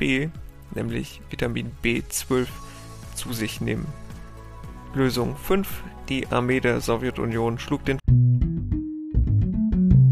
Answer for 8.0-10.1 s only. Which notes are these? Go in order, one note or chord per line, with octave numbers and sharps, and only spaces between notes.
B2
E3
G1
D#4
A#1
G#1
F#3
A3
F#3
C3